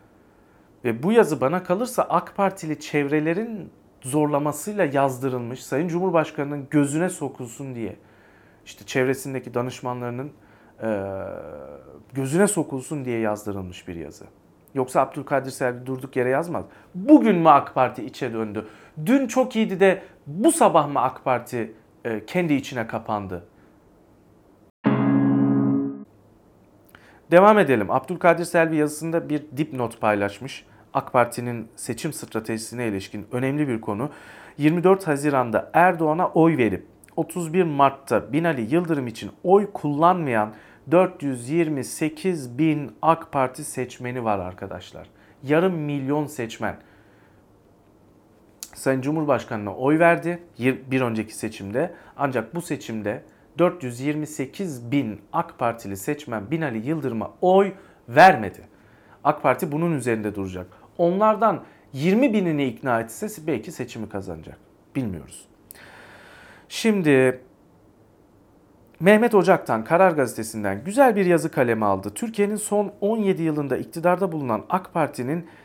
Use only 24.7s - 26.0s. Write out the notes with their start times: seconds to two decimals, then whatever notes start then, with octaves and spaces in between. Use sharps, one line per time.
24.86 A2 C3 G#3 C#4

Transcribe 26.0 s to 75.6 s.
Devam edelim. Abdülkadir Selvi yazısında bir dipnot paylaşmış. AK Parti'nin seçim stratejisine ilişkin önemli bir konu. 24 Haziran'da Erdoğan'a oy verip 31 Mart'ta Binali Yıldırım için oy kullanmayan 428 bin AK Parti seçmeni var arkadaşlar yarım milyon seçmen Sayın Cumhurbaşkanı'na oy verdi bir önceki seçimde. Ancak bu seçimde 428 bin AK Partili seçmen Binali Yıldırım'a oy vermedi. AK Parti bunun üzerinde duracak. Onlardan 20 binini ikna etse belki seçimi kazanacak. Bilmiyoruz. Şimdi Mehmet Ocak'tan Karar Gazetesi'nden güzel bir yazı kalemi aldı. Türkiye'nin son 17 yılında iktidarda bulunan AK Parti'nin